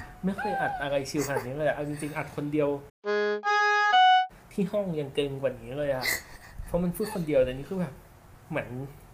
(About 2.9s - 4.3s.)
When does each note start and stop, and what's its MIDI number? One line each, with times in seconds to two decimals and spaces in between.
3.06 3.35 56
3.46 3.93 80
3.46 3.93 87
3.93 4.18 78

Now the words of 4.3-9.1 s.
ที่ห้องยังเกินกว่านี้เลยอะเพราะมันพูดคนเดียวแต่นี่คือแบบเหมือน